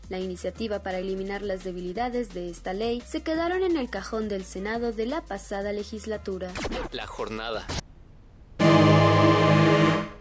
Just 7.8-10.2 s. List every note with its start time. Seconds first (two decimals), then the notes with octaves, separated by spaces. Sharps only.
8.59 G#2 D#3 E3 G#3 D5 C6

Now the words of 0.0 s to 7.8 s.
La iniciativa para eliminar las debilidades de esta ley se quedaron en el cajón del Senado de la pasada legislatura. La jornada.